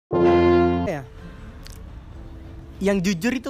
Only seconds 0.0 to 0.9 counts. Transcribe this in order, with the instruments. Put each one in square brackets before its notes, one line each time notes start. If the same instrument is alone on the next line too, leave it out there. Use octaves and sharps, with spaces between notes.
[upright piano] F2 F3 C4 [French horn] F4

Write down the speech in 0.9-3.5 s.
ya yang jujur itu